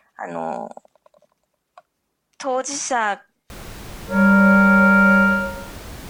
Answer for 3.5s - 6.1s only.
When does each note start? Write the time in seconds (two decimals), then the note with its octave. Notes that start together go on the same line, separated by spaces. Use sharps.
4.09 G3 A#4 C#5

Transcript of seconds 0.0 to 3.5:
あの、当事者